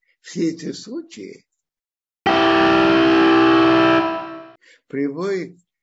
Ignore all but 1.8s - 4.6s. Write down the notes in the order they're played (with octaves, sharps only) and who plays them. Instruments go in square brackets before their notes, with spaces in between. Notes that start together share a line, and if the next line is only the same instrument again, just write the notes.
[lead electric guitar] E4 G4